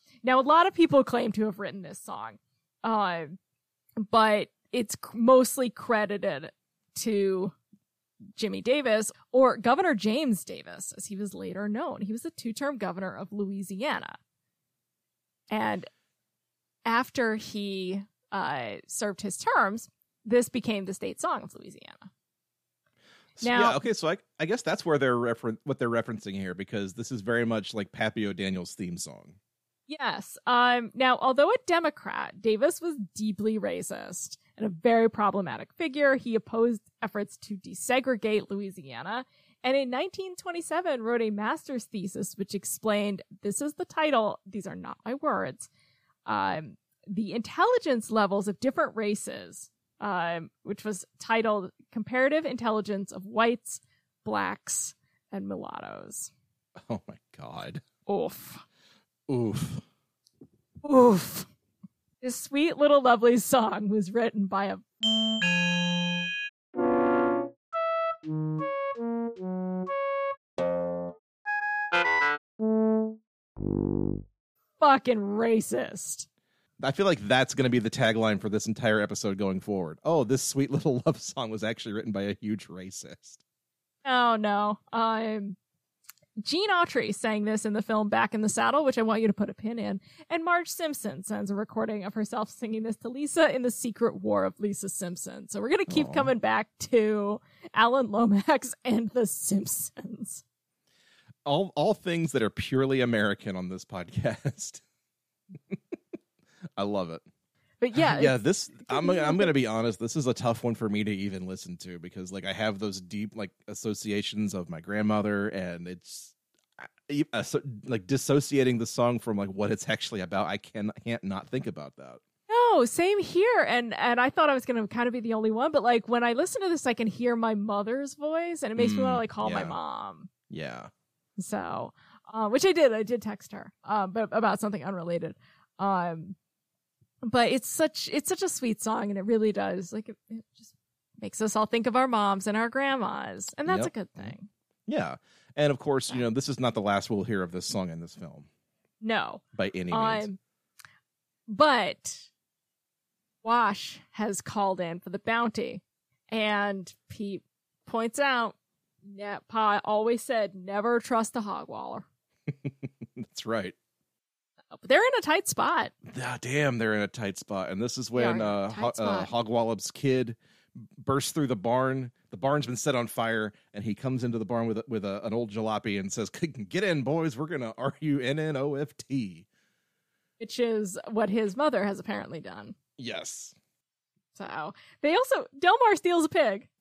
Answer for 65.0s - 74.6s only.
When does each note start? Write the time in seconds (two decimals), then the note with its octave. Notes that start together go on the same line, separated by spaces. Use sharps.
65.03 A3 G7
65.42 F3 G#6 D#7 F7
66.77 B2 B3 C#4 D4 F4
67.74 E5
68.26 D#3
68.60 C#5
68.97 A#3
69.38 F#3
69.88 C#5
70.58 F2
71.47 G#5
71.61 G#5
71.93 F3 B4
72.04 E2 B5
72.21 D3
72.61 A3
73.57 G1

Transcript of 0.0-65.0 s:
Now, a lot of people claim to have written this song, uh, but it's mostly credited to Jimmy Davis or Governor James Davis, as he was later known. He was a two term governor of Louisiana. And after he uh, served his terms, this became the state song of Louisiana. Now- yeah, okay, so I, I guess that's where they're referen- what they're referencing here because this is very much like Pappy O'Daniel's theme song. Yes. Um, now, although a Democrat, Davis was deeply racist and a very problematic figure. He opposed efforts to desegregate Louisiana. And in 1927 wrote a master's thesis which explained this is the title. These are not my words. Um, the intelligence levels of different races, um, which was titled Comparative Intelligence of Whites, Blacks, and Mulattoes. Oh my god. Oof. Oof. Oof. This sweet little lovely song was written by a